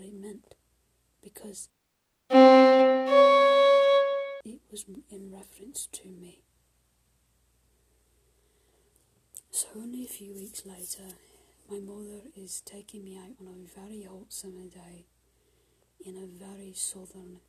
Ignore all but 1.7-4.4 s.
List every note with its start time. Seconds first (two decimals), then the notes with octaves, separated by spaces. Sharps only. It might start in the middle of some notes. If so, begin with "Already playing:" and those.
2.31 C4
3.08 C#5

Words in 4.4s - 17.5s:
it was in reference to me. So, only a few weeks later, my mother is taking me out on a very hot summer day in a very southern